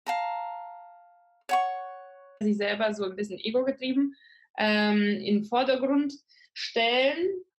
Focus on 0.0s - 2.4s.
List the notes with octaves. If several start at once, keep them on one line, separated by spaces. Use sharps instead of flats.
F5 A5 A#5
C#5 F#5 C#6